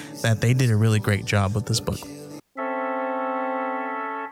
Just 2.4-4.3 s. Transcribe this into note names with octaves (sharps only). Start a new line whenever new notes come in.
C4 C#4 A4 E5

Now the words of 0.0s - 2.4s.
that they did a really great job with this book.